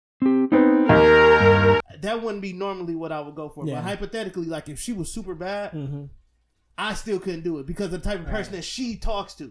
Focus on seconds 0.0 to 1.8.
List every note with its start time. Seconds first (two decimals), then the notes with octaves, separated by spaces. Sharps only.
0.22 C4 G4
0.52 B3 C4 D#4
0.89 D#2 G4 A#4 D#5
1.40 G2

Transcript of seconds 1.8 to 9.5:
That wouldn't be normally what I would go for. Yeah. But hypothetically, like if she was super bad, hmm I still couldn't do it because of the type of person that she talks to.